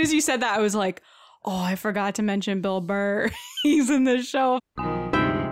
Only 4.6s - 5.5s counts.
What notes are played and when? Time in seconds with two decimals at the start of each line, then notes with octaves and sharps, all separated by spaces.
4.78 B1 D#3 F3 G#5 D#6
5.13 D2 G2 C3 F3 G#3 D#4 E5 G5